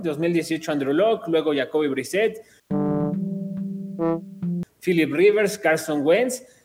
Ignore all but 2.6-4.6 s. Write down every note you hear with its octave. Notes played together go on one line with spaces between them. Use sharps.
D3 G3
E3
F3
G3
G3
E3
F3